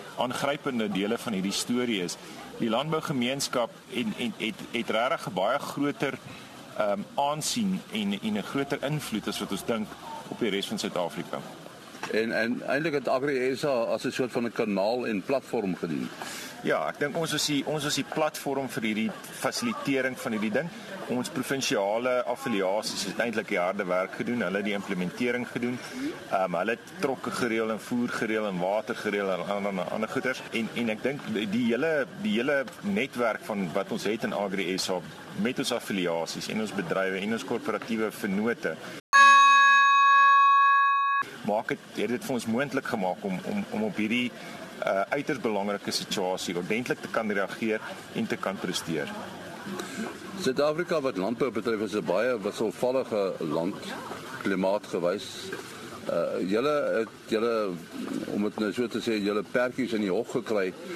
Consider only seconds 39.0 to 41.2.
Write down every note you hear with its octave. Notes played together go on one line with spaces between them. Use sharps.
C#6 G#6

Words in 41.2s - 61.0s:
maak dit het dit vir ons moontlik gemaak om om om op hierdie uh, uiters belangrike situasie ordentlik te kan reageer en te kan presteer. Suid-Afrika wat landbou betref is 'n baie wisselvallige land klimaatgewys. Uh julle het julle om dit nou so te sê julle pertjies in die hok gekry